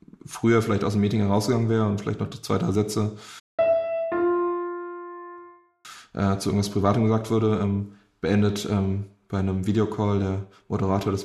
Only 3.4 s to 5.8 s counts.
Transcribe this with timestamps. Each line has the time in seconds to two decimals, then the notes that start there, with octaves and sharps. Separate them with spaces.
3.59 E5
4.12 F4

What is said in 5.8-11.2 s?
äh, zu irgendwas Privatem gesagt wurde, ähm, beendet ähm, bei einem Videocall der Moderator des